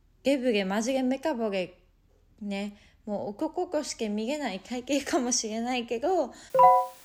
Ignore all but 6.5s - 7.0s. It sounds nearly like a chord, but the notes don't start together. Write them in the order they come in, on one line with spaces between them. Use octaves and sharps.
C5 B5 F#5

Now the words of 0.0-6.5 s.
ゲブゲ、マジゲ、メカボゲ、ね、もう男としか見えない体型かもしれないけど、